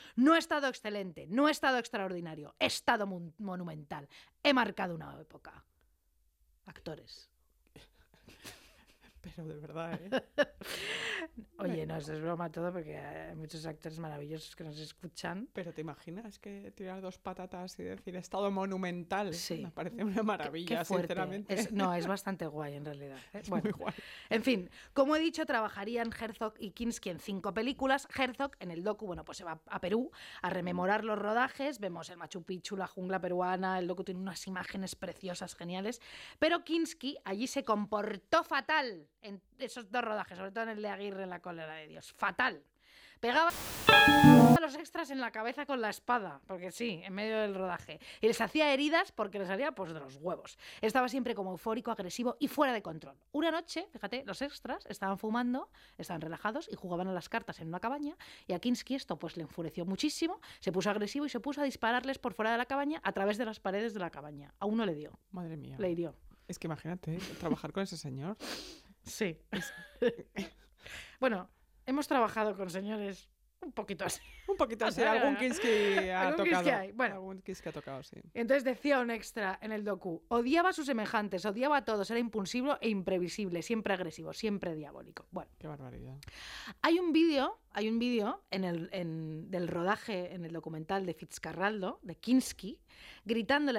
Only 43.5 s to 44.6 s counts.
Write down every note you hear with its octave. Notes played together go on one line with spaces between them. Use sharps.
A4 D5 G#5
D4
D#3 B3 D4
A#3